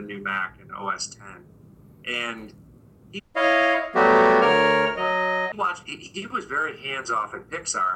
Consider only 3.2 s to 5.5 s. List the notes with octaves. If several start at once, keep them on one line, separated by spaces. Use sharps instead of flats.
E4 C#5 D#5 F5
F#3 G3 A3 B3 F#4 G4
D2 A#4 C#5 F6
F#3 D#5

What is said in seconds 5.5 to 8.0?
watched. He, he was very hands off at Pixar,